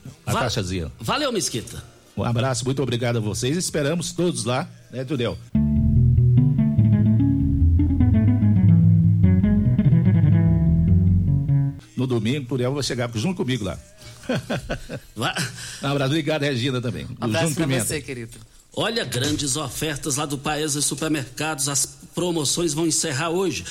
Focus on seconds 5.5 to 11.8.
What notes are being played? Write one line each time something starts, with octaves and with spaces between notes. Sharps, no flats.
D2 A3
E1
B2
B2
D3 B3
D3 A3
A2 G#3
A3
G#3
A2
A3
D2 C#4
E1
E2
E1 D4
C#4
G#2 B3
A3
G#2
B3
G#2 G#3
F#3
G#2
E3
G#2
G#2
F#2 F#3
F#1 G#3
B2
G#3
B2 D3
E3
G#2 F#3
E3
G#2 D3
E3
D2
E1
F#2
F#1
C#3
C#3